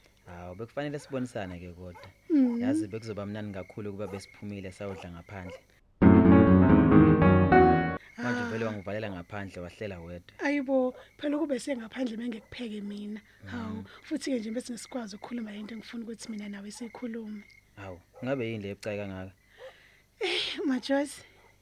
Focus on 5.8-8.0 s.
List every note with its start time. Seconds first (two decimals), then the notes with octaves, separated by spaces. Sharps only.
6.02 F#2 A2 C3
6.25 F#2 A2
6.32 C#4
6.47 F#2
6.62 C3
6.69 E2 G#2
6.91 E2 G#2 D#3
7.22 F#2 C#4
7.51 E2 F#4